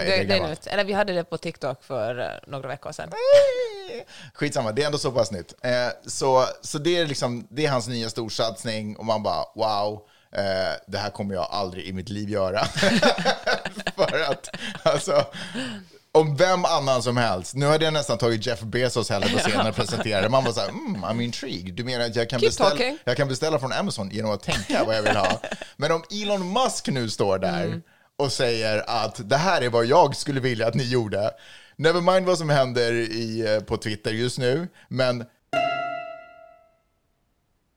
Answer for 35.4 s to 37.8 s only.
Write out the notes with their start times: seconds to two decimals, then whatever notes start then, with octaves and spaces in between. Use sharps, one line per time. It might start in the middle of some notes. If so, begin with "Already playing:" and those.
35.53 E5 F5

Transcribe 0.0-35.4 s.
Är Det, det nytt. Eller vi hade det på TikTok för eh, några veckor sedan. Skitsamma, det är ändå så pass nytt. Eh, så så det, är liksom, det är hans nya storsatsning och man bara wow, eh, det här kommer jag aldrig i mitt liv göra. För att, alltså, om vem annan som helst, nu hade jag nästan tagit Jeff Bezos heller på scenen och presenterade Man var så här, mm, I'm intrigued. Du menar att jag kan, Keep beställa, talking. jag kan beställa från Amazon genom att tänka vad jag vill ha. Men om Elon Musk nu står där Mm. och säger att det här är vad jag skulle vilja att ni gjorde. Never mind vad som händer i, eh, på Twitter just nu, men